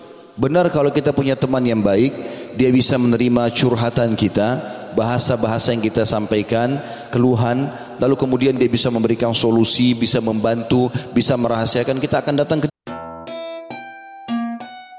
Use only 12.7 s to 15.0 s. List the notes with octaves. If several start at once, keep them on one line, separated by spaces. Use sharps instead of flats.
E2
E4
G5
A#3
F#5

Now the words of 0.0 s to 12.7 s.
Benar kalau kita punya teman yang baik, dia bisa menerima curhatan kita, bahasa-bahasa yang kita sampaikan, keluhan, lalu kemudian dia bisa memberikan solusi, bisa membantu, bisa merahasiakan, kita akan datang ke